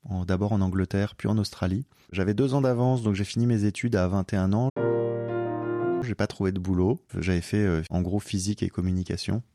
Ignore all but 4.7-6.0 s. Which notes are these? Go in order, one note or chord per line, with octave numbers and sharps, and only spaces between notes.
A#2 G3 A#4
F4
D#4
F4
C3 F3 F4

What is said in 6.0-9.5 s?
J'ai pas trouvé de boulot. J'avais fait en gros physique et communication.